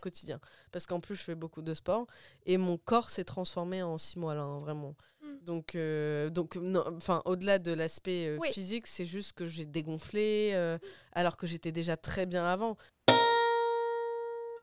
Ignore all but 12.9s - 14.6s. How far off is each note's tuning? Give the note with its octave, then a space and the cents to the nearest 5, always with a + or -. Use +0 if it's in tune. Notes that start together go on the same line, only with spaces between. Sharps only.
A#4 +5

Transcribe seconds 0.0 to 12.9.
quotidien. Parce qu'en plus, je fais beaucoup de sport et mon corps s'est transformé en six mois là, hein, vraiment. Mm. Donc, euh, donc non, enfin, au-delà de l'aspect euh, Oui. physique, c'est juste que j'ai dégonflé euh, alors que j'étais déjà très bien avant.